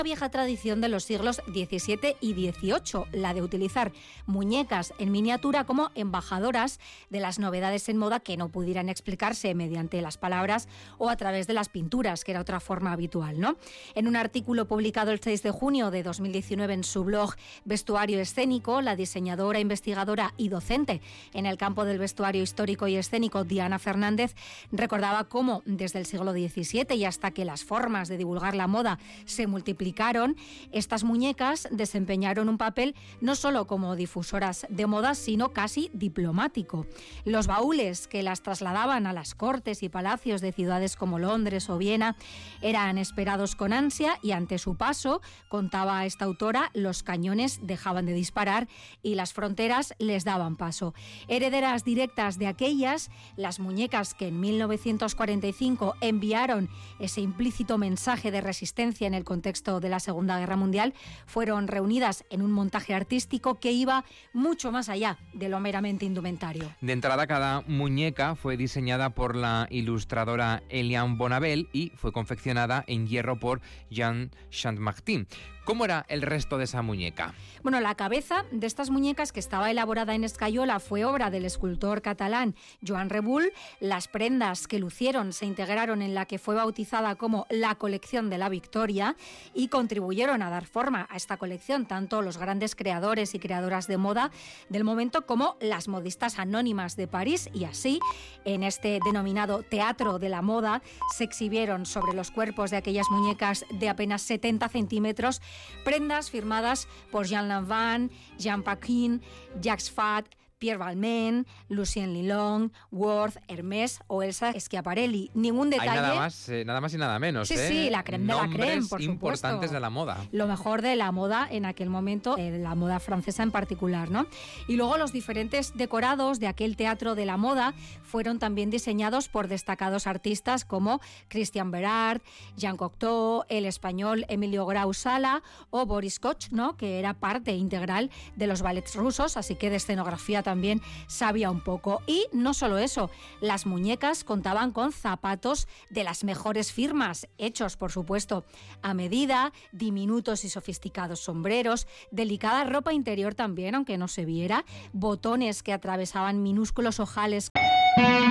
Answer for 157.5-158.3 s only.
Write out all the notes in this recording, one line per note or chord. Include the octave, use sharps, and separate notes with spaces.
F#5
B3